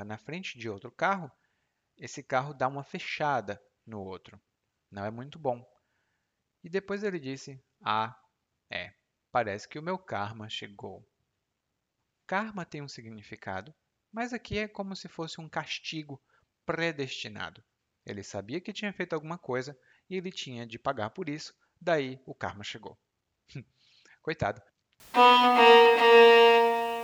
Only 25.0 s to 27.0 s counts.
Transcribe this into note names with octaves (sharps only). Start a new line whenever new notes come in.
B3
A#3
A#3